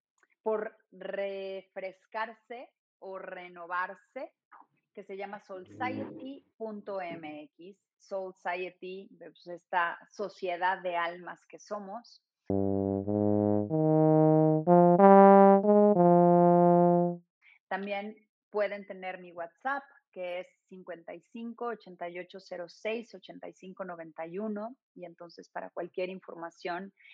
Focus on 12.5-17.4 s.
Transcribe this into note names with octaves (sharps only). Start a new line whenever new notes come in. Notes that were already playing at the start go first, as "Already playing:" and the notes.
Already playing: G2
G#2
D#3
F3
G3
G#3
F3